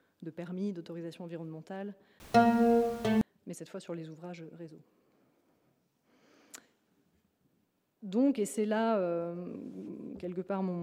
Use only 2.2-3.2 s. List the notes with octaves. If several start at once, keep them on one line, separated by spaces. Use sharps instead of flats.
A#3
A3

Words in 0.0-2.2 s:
de permis, d'autorisation environnementale,